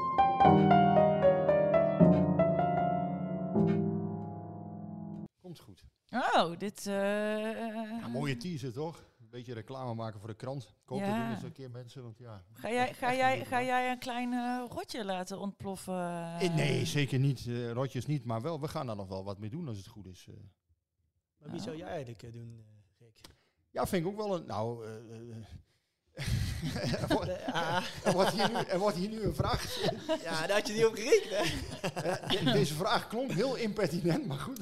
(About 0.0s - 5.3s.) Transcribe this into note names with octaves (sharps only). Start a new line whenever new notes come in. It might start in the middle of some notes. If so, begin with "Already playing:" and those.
Already playing: C6
G5
G5
G2 D#3 G3 F#5
F5
D#5
C#5
D5
E5
F#2 D3 F3 D#5
E5
F5
F5
G#2 E3 G3